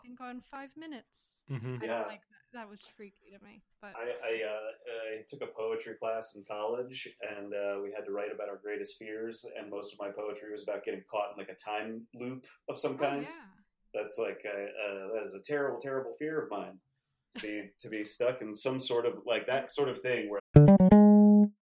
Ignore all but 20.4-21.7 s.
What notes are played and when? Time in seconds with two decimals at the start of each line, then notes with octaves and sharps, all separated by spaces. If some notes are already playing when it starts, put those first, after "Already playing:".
20.56 D3
20.68 G3
20.80 F#3
20.92 G#3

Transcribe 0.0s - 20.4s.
been gone five minutes. hmm I Yeah. don't like that. That was freaky to me. But I, I, uh, I took a poetry class in college, and uh, we had to write about our greatest fears. And most of my poetry was about getting caught in like a time loop of some oh, kind. yeah. That's like uh, uh, that is a terrible, terrible fear of mine. To be to be stuck in some sort of like that sort of thing where